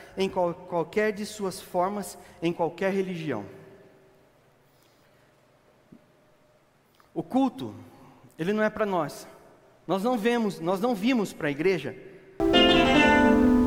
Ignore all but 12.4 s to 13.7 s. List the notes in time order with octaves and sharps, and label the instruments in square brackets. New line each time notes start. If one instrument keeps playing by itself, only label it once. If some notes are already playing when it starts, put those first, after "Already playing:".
Already playing: [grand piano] E4 G4
[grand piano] A3 C4 [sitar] F4
[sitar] F4
[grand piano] B3 [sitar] E4
[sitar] C4
D4
[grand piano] A3
B3
A3
B3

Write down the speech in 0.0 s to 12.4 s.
em qual, qualquer de suas formas, em qualquer religião. O culto, ele não é para nós. Nós não vemos, nós não vimos para a igreja